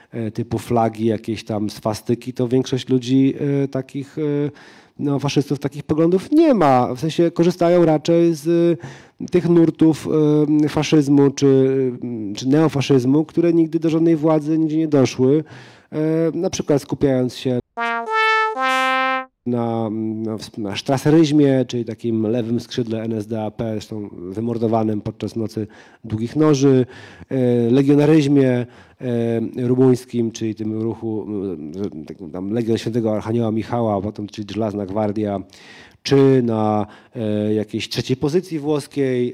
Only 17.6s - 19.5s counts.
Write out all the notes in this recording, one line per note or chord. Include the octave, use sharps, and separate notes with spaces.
A#3
A4
C4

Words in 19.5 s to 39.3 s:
na, na, na sztraseryzmie, czyli takim lewym skrzydle NSDAP, zresztą wymordowanym podczas Nocy Długich Noży, e, legionaryzmie e, rumuńskim, czyli tym ruchu, tam Legion Świętego Archanioła Michała, potem czyli Żelazna Gwardia, czy na e, jakiejś trzeciej pozycji włoskiej,